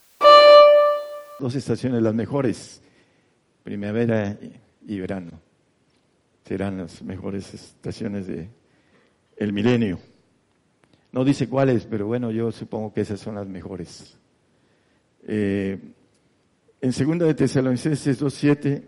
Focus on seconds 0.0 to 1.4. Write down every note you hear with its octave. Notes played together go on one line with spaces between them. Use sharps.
D5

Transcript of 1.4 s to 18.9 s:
dos estaciones, las mejores primavera y verano. Serán las mejores estaciones de milenio. No dice cuáles, pero bueno, yo supongo que esas son las mejores. Eh, en segunda de Tesalonicenses 2.7